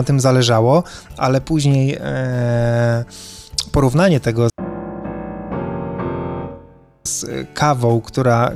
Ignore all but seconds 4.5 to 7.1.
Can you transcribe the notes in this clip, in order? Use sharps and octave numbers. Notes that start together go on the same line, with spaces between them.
A#1 G#2 E3 C#4 F4
A#1 G#2 E3
G1 F2 C3 F3 A#3 C#4
G1 F2 C3 F3